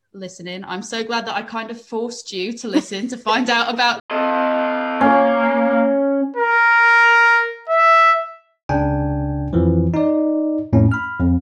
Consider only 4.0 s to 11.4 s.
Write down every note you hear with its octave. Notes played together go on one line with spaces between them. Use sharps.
A4 D#5
A#3 C#4
A#4
E5
C#2 C#3 D4 G5 G#5
F2 E3 F3
D#4 D5
F2 A2 C#4
B5 F6
F2